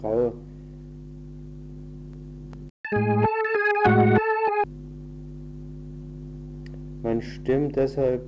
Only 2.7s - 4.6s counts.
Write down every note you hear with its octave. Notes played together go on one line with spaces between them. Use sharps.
A5
A2 G#3 G#4 G#5
A4 A5
A5
G#4 G#5
G#5
A2 G#3 F#4 F#5
A4 A5
G#4 G#5